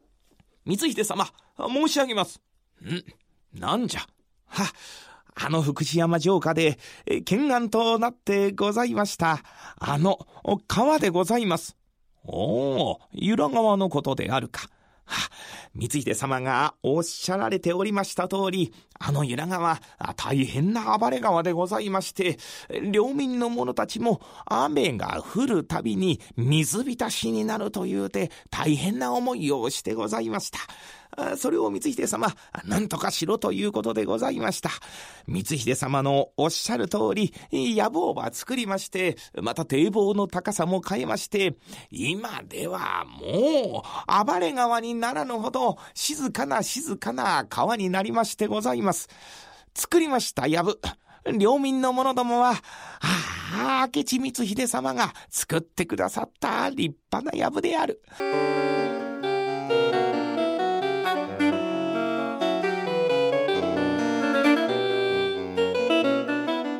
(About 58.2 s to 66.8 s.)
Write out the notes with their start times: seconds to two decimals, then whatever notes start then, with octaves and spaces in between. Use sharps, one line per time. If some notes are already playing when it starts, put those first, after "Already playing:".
Already playing: C#4 G4
58.32 D3
58.55 C#4
58.77 A#3
59.00 C#4
59.22 C#3 G4
59.46 C#3
59.67 B2 A#4
59.91 A#3 F#4
60.13 A#2 D4
60.36 B3 E4
60.58 F#3 F#4
60.81 C#3 G4
61.04 F#3 F#4
61.15 D4
61.27 G2
61.38 D4
61.49 F#3 E4
61.72 C#3
61.94 A#3
62.17 C#4
62.40 F#3 E4
62.62 F#3 G4
62.84 E3 B4
63.07 C#3 B4
63.30 D3 C#5
63.45 G4
63.53 F#2
63.60 E4
63.76 B2 D4
63.99 A#3
64.21 C#4 D4
64.33 C#4
64.44 A#3 D4
64.54 E4
64.66 B2 G4
64.88 B2
65.11 F#2
65.34 F#2
65.57 C#4 A#4
65.72 B4
65.79 A#3
65.87 E4
66.01 B2 C#4
66.24 B2 D4
66.47 B3 E4
66.62 D4